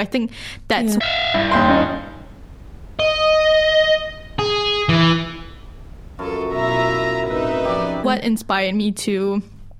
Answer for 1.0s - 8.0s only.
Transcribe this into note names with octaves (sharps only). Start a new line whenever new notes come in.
E5 F5
G2 E4
D#2 G5 C6
C#4 D#4
D#5
G#4
E3
F#2 F4 A4
B2 E4 F4 E5 A#5
A2 C4 D#4 B4 E5
F3 C#4 G4 D5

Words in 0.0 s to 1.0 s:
I think that's Yeah.